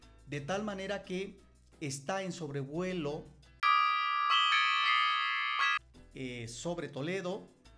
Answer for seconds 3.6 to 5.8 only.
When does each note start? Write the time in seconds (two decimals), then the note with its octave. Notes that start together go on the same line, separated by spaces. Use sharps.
3.63 D6 D#6 F6 G#6 B6 D7
4.30 C#6 E6 B6 E7 F#7 G7
4.52 E6 G#6 A6 C#7 D7
4.84 D#6 B6 C7
5.59 C#6 F6 G#6 B6 E7